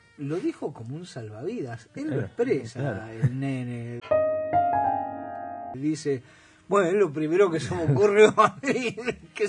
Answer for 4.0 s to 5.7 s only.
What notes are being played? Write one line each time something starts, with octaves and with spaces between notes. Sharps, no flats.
D#5
F5
G#5
G5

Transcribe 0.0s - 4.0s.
Lo dijo como un salvavidas, él lo expresa, el nene,